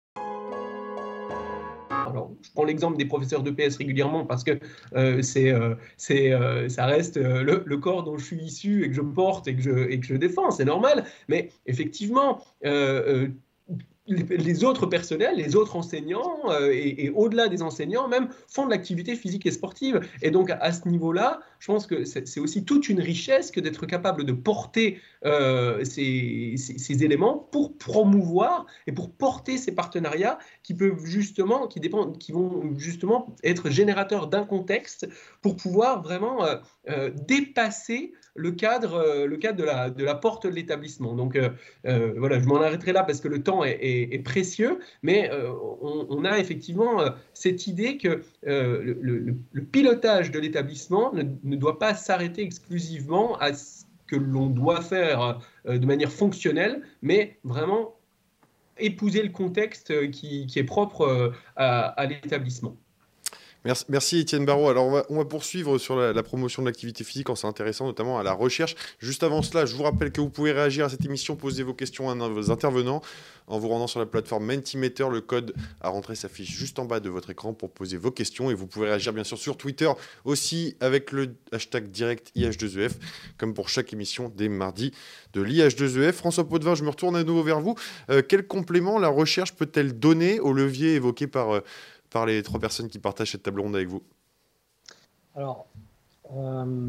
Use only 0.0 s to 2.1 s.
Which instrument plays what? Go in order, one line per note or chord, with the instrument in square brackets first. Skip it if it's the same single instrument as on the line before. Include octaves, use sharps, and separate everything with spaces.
[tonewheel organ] G#3 B4 C5 [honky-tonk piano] G#5 C6
[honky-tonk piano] B3 C#5
C#5
D#2 C#5 B5
[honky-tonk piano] B1 F#2 [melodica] C4 G#4 C#5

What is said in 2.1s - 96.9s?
Alors, je prends l'exemple des professeurs de PS régulièrement parce que euh, c'est, euh, c'est, euh, ça reste le, le, corps dont je suis issu et que je porte et que je, et que je défends, c'est normal. Mais effectivement, les autres personnels, les autres enseignants euh, et, au-delà des enseignants même font de l'activité physique et sportive. Et donc à ce niveau-là, je pense que c'est aussi toute une richesse que d'être capable de porter euh, ces, éléments pour promouvoir et pour porter ces partenariats qui peuvent justement, qui dépendent, qui vont justement être générateurs d'un contexte pour pouvoir vraiment euh, dépasser le cadre, euh, le cadre de, la, de la porte de l'établissement. Donc euh, euh, voilà, je m'en arrêterai là parce que le temps est, précieux, mais on, a effectivement cette idée que le, pilotage de l'établissement ne, ne, doit pas s'arrêter exclusivement à ce que l'on doit faire de manière fonctionnelle, mais vraiment épouser le contexte qui, qui est propre à, à l'établissement. Merci, Étienne Barraud. Alors on va, poursuivre sur la, promotion de l'activité physique en s'intéressant notamment à la recherche. Juste avant cela, je vous rappelle que vous pouvez réagir à cette émission, poser vos questions à vos intervenants en vous rendant sur la plateforme Mentimeter. Le code à rentrer s'affiche juste en bas de votre écran pour poser vos questions et vous pouvez réagir bien sûr sur Twitter aussi avec le hashtag direct IH2EF comme pour chaque émission des mardis de l'IH2EF. François Potvin, je me retourne à nouveau vers vous. Euh, quel complément la recherche peut-elle donner au levier évoqué par... Euh, par les trois personnes qui partagent cette table ronde avec vous Alors, euh,